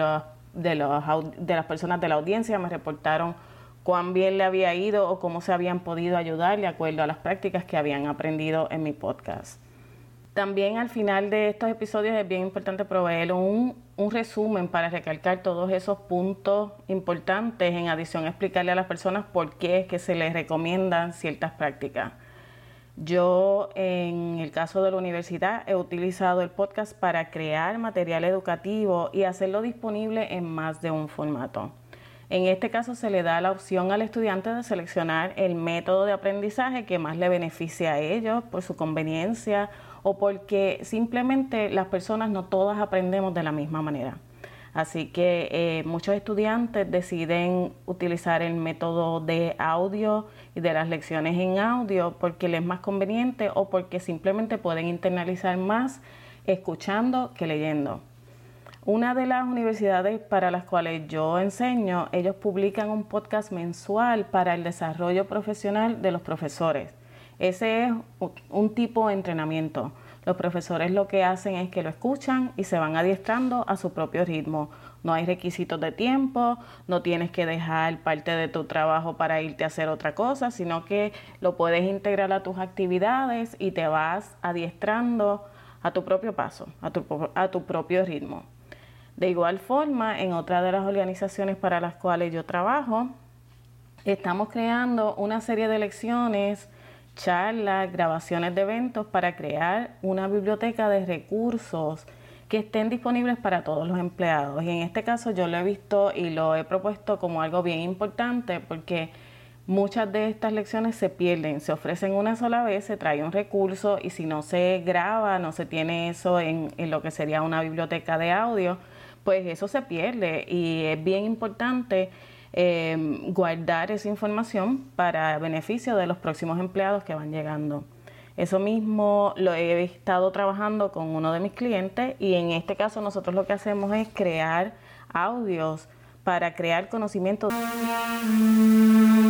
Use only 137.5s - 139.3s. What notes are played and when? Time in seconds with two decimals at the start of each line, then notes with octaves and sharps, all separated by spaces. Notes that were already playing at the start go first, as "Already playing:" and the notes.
Already playing: A#3
137.82 A#3
138.30 A3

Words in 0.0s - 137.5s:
los, de, los, de las personas de la audiencia me reportaron cuán bien le había ido o cómo se habían podido ayudar de acuerdo a las prácticas que habían aprendido en mi podcast. También al final de estos episodios es bien importante proveer un, un, resumen para recalcar todos esos puntos importantes, en adición a explicarle a las personas por qué es que se les recomiendan ciertas prácticas. Yo, en el caso de la universidad, he utilizado el podcast para crear material educativo y hacerlo disponible en más de un formato. En este caso se le da la opción al estudiante de seleccionar el método de aprendizaje que más le beneficie a ellos por su conveniencia o porque simplemente las personas no todas aprendemos de la misma manera. Así que eh, muchos estudiantes deciden utilizar el método de audio y de las lecciones en audio porque les es más conveniente o porque simplemente pueden internalizar más escuchando que leyendo. Una de las universidades para las cuales yo enseño, ellos publican un podcast mensual para el desarrollo profesional de los profesores. Ese es un tipo de entrenamiento los profesores lo que hacen es que lo escuchan y se van adiestrando a su propio ritmo. No hay requisitos de tiempo, no tienes que dejar parte de tu trabajo para irte a hacer otra cosa, sino que lo puedes integrar a tus actividades y te vas adiestrando a tu propio paso, a tu, a tu propio ritmo. De igual forma, en otra de las organizaciones para las cuales yo trabajo, estamos creando una serie de lecciones, charlas, grabaciones de eventos para crear una biblioteca de recursos que estén disponibles para todos los empleados. Y en este caso yo lo he visto y lo he propuesto como algo bien importante porque muchas de estas lecciones se pierden, se ofrecen una sola vez, se trae un recurso y si no se graba, no se tiene eso en, lo que sería una biblioteca de audio, pues eso se pierde y es bien importante eh, guardar esa información para beneficio de los próximos empleados que van llegando. Eso mismo lo he estado trabajando con uno de mis clientes y en este caso nosotros lo que hacemos es crear audios para crear conocimiento